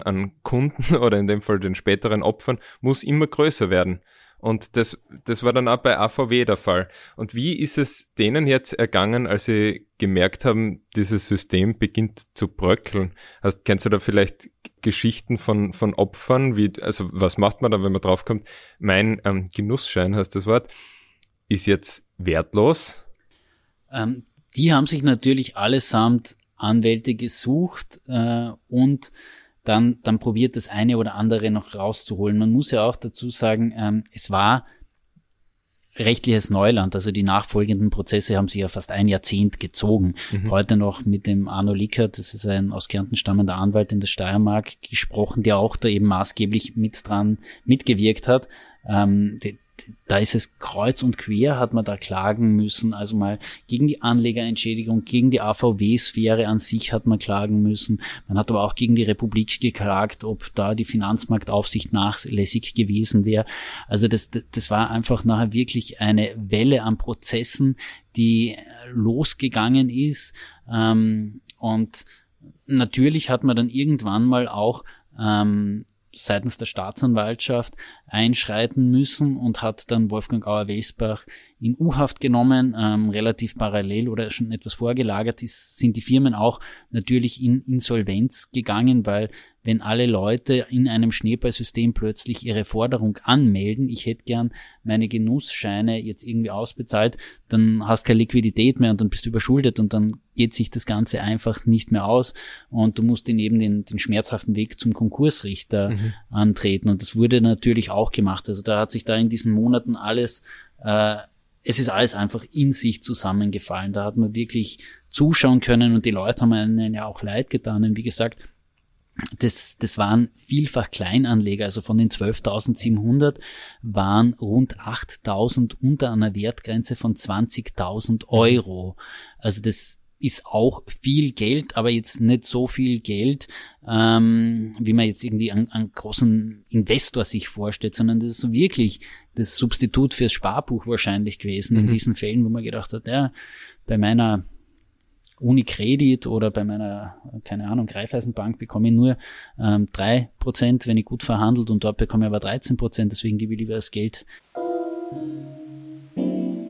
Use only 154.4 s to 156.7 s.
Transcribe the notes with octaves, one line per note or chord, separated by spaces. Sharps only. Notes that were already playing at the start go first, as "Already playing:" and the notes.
E4 F4 B4 D#5 F5
C#3 D#4
F#3 A#3 C4 D4 E4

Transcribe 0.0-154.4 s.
an Kunden oder in dem Fall den späteren Opfern muss immer größer werden. Und das, das war dann auch bei AVW der Fall. Und wie ist es denen jetzt ergangen, als sie gemerkt haben, dieses System beginnt zu bröckeln? Hast, kennst du da vielleicht Geschichten von, von Opfern? Wie, also was macht man da, wenn man draufkommt? Mein ähm, Genussschein heißt das Wort, ist jetzt wertlos. Ähm, die haben sich natürlich allesamt Anwälte gesucht äh, und dann, dann probiert das eine oder andere noch rauszuholen. Man muss ja auch dazu sagen, ähm, es war rechtliches Neuland. Also die nachfolgenden Prozesse haben sich ja fast ein Jahrzehnt gezogen. Mhm. Heute noch mit dem Arno Lickert, das ist ein aus Kärnten stammender Anwalt in der Steiermark, gesprochen, der auch da eben maßgeblich mit dran mitgewirkt hat. Ähm, die, da ist es kreuz und quer, hat man da klagen müssen. Also mal gegen die Anlegerentschädigung, gegen die AVW-Sphäre an sich hat man klagen müssen. Man hat aber auch gegen die Republik geklagt, ob da die Finanzmarktaufsicht nachlässig gewesen wäre. Also das, das war einfach nachher wirklich eine Welle an Prozessen, die losgegangen ist. Ähm, und natürlich hat man dann irgendwann mal auch ähm, seitens der Staatsanwaltschaft einschreiten müssen und hat dann Wolfgang Auer-Welsbach in U-Haft genommen, ähm, relativ parallel oder schon etwas vorgelagert ist, sind die Firmen auch natürlich in Insolvenz gegangen, weil wenn alle Leute in einem Schneeballsystem plötzlich ihre Forderung anmelden, ich hätte gern meine Genussscheine jetzt irgendwie ausbezahlt, dann hast keine Liquidität mehr und dann bist du überschuldet und dann geht sich das Ganze einfach nicht mehr aus und du musst eben den, den schmerzhaften Weg zum Konkursrichter mhm. antreten und das wurde natürlich auch gemacht. Also da hat sich da in diesen Monaten alles äh, es ist alles einfach in sich zusammengefallen. Da hat man wirklich zuschauen können und die Leute haben einen ja auch leid getan. Und wie gesagt, das, das waren vielfach Kleinanleger, also von den 12.700 waren rund 8.000 unter einer Wertgrenze von 20.000 Euro. Also das ist auch viel Geld, aber jetzt nicht so viel Geld, ähm, wie man jetzt irgendwie einen, einen großen Investor sich vorstellt, sondern das ist so wirklich das Substitut fürs Sparbuch wahrscheinlich gewesen mhm. in diesen Fällen, wo man gedacht hat, ja, bei meiner Unikredit oder bei meiner, keine Ahnung, Greifeisenbank bekomme ich nur ähm, 3%, wenn ich gut verhandelt und dort bekomme ich aber 13%, deswegen gebe ich lieber das Geld